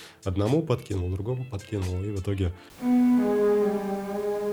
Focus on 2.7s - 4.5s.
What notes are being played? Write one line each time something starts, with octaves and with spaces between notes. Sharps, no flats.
B3
G#3
G3
G#3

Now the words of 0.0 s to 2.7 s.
одному подкинул, другому подкинул. И в итоге,